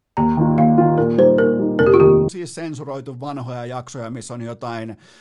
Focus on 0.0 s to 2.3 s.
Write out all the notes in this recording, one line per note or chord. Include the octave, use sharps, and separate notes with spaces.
D#2 A#5
D#3 A#3 F4
D#2 F5
D#3 A#3 F4
A#2 A#4
G3 D#4 C5
A#2 A#4
G3 D#4
F1 A#4
G4
F4
D#2 D#3 G4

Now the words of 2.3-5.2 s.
siis sensuroitu vanhoja jaksoja, missä on jotain